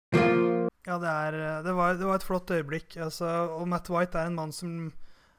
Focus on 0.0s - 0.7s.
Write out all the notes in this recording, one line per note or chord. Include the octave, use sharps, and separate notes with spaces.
F3 A#3 F4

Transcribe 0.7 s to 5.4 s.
Ja, det, er, det, var, det var, et flott øyeblikk. Altså, og Matt White er en mann som